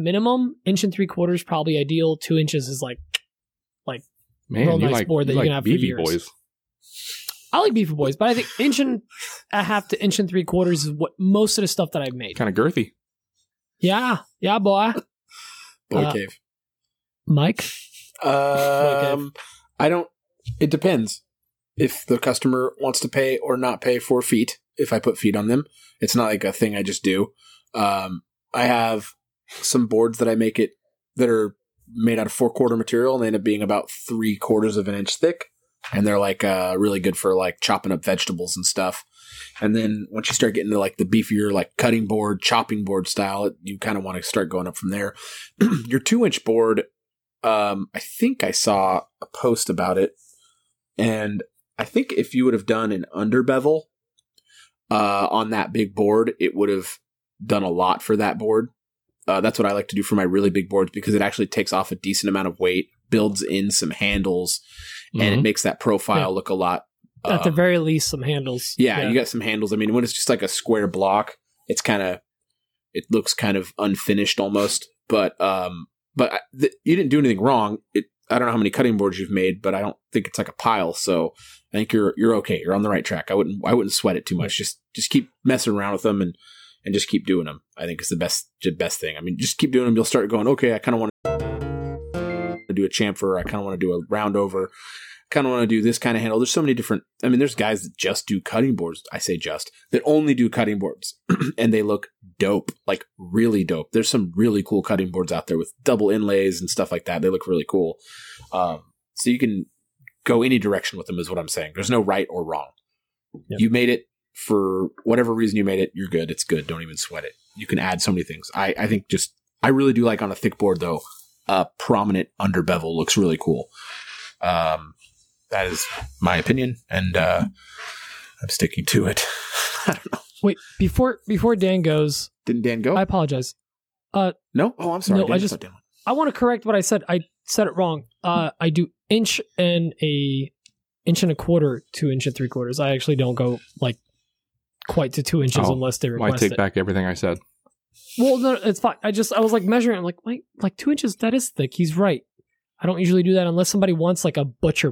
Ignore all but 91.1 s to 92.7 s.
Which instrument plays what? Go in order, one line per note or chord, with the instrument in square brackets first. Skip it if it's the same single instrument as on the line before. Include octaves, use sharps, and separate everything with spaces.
[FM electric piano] D2 A#4 [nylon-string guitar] C3 E5
[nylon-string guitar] A2 C3
C#3
F2 A2 F3
[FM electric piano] C7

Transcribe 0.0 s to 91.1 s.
minimum, inch and three quarters probably ideal. Two inches is like Man, real you nice like, board that you you can like have for BB years. boys. I like beefy boys, but I think inch and a half to inch and three quarters is what most of the stuff that I've made. Kind of girthy. Yeah, yeah, boy. Boy Uh, cave. Mike, Um, I don't. It depends. If the customer wants to pay or not pay for feet, if I put feet on them, it's not like a thing I just do. Um, I have some boards that I make it that are made out of four quarter material and they end up being about three quarters of an inch thick. And they're like uh, really good for like chopping up vegetables and stuff. And then once you start getting to like the beefier, like cutting board, chopping board style, you kind of want to start going up from there. Your two inch board, um, I think I saw a post about it, and I think if you would have done an under bevel uh, on that big board, it would have done a lot for that board. Uh, that's what I like to do for my really big boards because it actually takes off a decent amount of weight, builds in some handles, and it Mhm. makes that profile Yeah. look a lot. at the um, very least, some handles. yeah, you got some handles. I mean, when it's just like a square block, it's kind of it looks kind of unfinished almost. But um, but th- you didn't do anything wrong. It I don't know how many cutting boards you've made, but I don't think it's like a pile. So I think you're you're okay. You're on the right track. I wouldn't I wouldn't sweat it too much. Just just keep messing around with them and and just keep doing them. I think is the best the best thing. I mean, just keep doing them. You'll start going. Okay, I kind of want